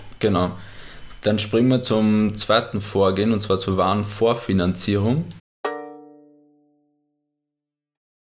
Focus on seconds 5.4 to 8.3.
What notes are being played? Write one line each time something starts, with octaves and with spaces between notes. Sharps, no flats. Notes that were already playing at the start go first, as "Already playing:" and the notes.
D3 A#4 D5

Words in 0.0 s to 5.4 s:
genau. Dann springen wir zum zweiten Vorgehen und zwar zur Warenvorfinanzierung.